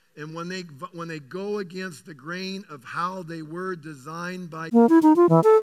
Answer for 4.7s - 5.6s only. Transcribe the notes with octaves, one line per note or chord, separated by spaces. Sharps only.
A#3
E4
D#4
F4
E3
A4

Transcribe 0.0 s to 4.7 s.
and when they, when they go against the grain of how they were designed by